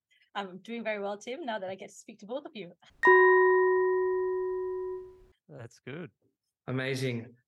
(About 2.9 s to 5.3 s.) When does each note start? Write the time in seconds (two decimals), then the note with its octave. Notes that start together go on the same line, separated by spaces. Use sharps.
3.03 F#4 B5 A#6